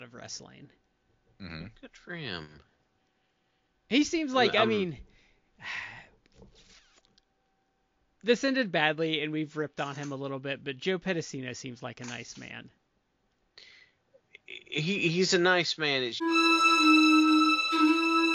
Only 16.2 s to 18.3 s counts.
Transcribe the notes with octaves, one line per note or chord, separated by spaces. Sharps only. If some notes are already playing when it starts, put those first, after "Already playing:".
Already playing: E4
E6
E4
D#4
E6
E4 E6
D#4
E4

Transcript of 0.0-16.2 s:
of wrestling. Mm-hmm. Good for him. He seems like I mean this ended badly and we've ripped on him a little bit, but Joe Pedicino seems like a nice man. He he's a nice man. It's